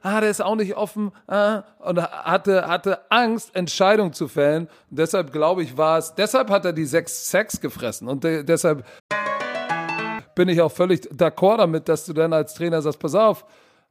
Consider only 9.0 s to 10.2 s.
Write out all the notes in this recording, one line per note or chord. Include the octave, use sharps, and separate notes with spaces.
G#3 D5
C#5
B3 D5
E5
E3 G#5
A5
A3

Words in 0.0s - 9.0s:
ah, der ist auch nicht offen, ah, und hatte, hatte Angst, Entscheidungen zu fällen. Und deshalb glaube ich, war es, deshalb hat er die sechs Sex gefressen. Und de deshalb